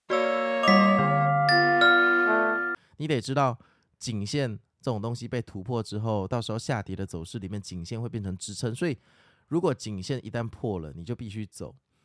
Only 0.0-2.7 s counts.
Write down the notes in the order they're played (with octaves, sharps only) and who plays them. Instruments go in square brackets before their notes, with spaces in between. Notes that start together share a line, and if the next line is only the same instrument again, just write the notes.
[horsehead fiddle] A#3 C#5 [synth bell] F#4 D5 E6
[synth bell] G3 F7 [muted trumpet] D#5 [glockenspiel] D6 B6
[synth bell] D3 [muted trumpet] F5
[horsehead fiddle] B3 F4 [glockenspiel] A6
[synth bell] D5 [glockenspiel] F6
[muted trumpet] A3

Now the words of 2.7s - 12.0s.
你得知道颈线这种东西被突破之后，到时候下跌的走势里面颈线会变成支撑，所以如果颈线一旦破了，你就必须走。